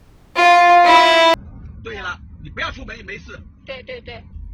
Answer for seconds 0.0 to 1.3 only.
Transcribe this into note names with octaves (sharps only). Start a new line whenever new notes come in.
F4
E4